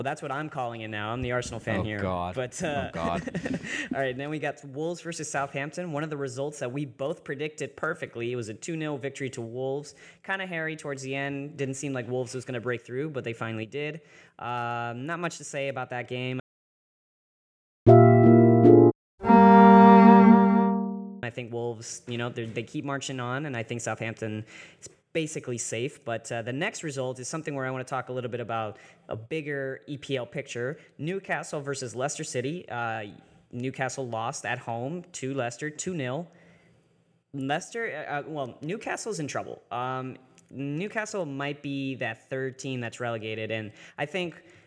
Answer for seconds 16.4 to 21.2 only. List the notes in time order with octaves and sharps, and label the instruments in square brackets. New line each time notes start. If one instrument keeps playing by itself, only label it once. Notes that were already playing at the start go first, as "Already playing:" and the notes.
[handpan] A#2 F4 G4 E5 F5
A#3 E4
B3 D4 F4 G#4 A4
[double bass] G3 A#3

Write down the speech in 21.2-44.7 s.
I think Wolves, you know, they keep marching on, and I think Southampton is basically safe. But uh, the next result is something where I want to talk a little bit about a bigger EPL picture. Newcastle versus Leicester City. Uh, Newcastle lost at home to Leicester 2 0. Leicester, uh, well, Newcastle's in trouble. Um, Newcastle might be that third team that's relegated, and I think